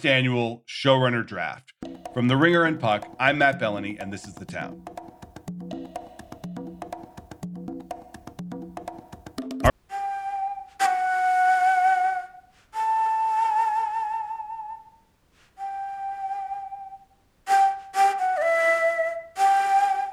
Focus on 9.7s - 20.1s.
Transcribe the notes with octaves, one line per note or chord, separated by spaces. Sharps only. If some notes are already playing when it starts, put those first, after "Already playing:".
G5
G5
F#5
A5
G5
G5
G5
F#5
D5
E5
G5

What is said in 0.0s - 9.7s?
annual showrunner draft. From The Ringer and Puck, I'm Matt Belloni, and this is The Town. All